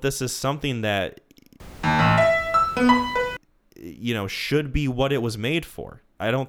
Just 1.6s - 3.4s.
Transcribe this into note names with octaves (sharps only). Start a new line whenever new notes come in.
D#2
A1
E5
E6
B3
B5
B4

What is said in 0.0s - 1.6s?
this is something that